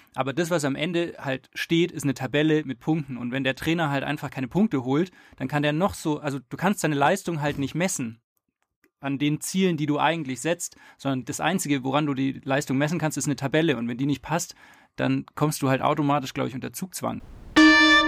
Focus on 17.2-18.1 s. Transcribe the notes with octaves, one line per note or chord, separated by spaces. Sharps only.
D#4 D5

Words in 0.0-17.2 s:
Aber das, was am Ende halt steht, ist eine Tabelle mit Punkten. Und wenn der Trainer halt einfach keine Punkte holt, dann kann der noch so, also du kannst deine Leistung halt nicht messen an den Zielen, die du eigentlich setzt, sondern das Einzige, woran du die Leistung messen kannst, ist eine Tabelle. Und wenn die nicht passt, dann kommst du halt automatisch, glaube ich, unter Zugzwang.